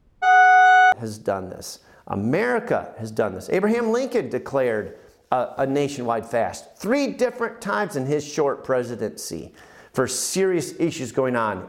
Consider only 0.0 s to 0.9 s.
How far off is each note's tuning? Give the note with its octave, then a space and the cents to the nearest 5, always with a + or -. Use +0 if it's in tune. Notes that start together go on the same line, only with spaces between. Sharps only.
G#4 +0 F#5 +0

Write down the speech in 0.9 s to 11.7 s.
has done this. America has done this. Abraham Lincoln declared a, a, nationwide fast three different times in his short presidency for serious issues going on